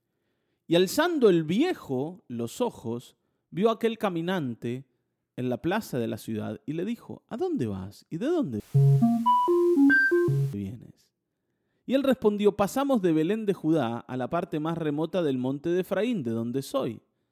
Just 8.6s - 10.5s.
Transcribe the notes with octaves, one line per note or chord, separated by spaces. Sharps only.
C#3
A#3
B5
F4
C#4
G6
F4
C#3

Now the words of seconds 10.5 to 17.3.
vienes? Y él respondió, pasamos de Belén de Judá a la parte más remota del monte de Efraín, de donde soy.